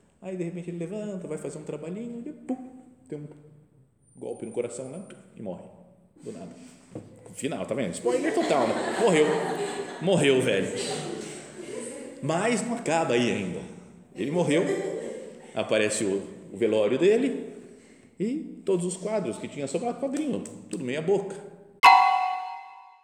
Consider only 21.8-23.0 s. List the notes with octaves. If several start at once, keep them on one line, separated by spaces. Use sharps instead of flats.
F#5 G5 A#5 B5 C#6 C7